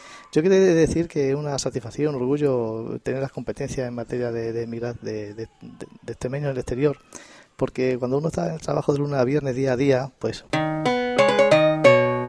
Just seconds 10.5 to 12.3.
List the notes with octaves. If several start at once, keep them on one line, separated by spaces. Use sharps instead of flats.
D#3
B3
G#3 C#5
B4
C#5
D#3 D#5
B2 C#5